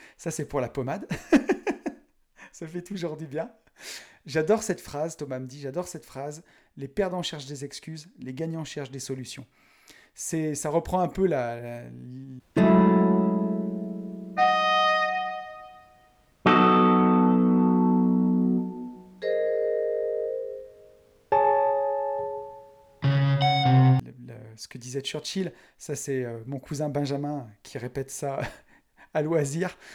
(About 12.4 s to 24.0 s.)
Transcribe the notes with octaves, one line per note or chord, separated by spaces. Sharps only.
F#3 G#3 A3 C#4 E4
D#5 F#5
F#3 B3 D#4 F#4 A4
G#4 A#4 C5 D#5
G#4 C#5 G#5 A5
C#3
F#5
C3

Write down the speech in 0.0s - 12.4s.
Ça c'est pour la pommade. Ça fait toujours du bien. J'adore cette phrase, Thomas me dit, j'adore cette phrase. Les perdants cherchent des excuses, les gagnants cherchent des solutions. C'est, ça reprend un peu la,